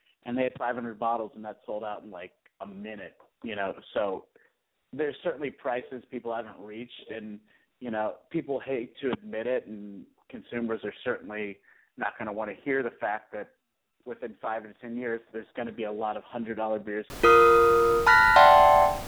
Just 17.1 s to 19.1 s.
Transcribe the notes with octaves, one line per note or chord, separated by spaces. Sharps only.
F4 A#4 D#6 F6
A5 B5 F6 F#6 A#6 B6
D5 E5 F#5 G5 A5 C6